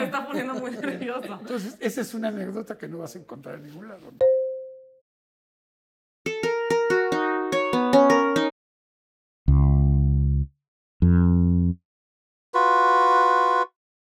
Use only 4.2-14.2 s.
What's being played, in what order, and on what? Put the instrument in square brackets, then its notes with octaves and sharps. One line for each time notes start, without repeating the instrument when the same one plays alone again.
[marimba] C5
[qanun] A4
A#4
A#4
F#4
D#4
C#5
B3
C#4
A#4
D#4
[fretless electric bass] C#2
F2
[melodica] F4 F#4 B4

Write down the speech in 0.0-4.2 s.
está poniendo muy nervioso. Entonces, esa es una anécdota que no vas a encontrar en ningún lado,